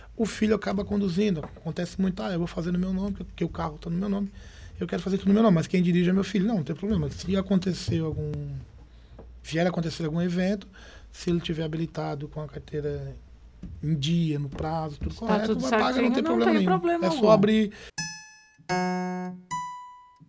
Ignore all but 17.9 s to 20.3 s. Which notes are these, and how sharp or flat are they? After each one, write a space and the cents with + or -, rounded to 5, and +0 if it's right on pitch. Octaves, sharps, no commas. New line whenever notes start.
A5 -40
F#3 -30
B5 +5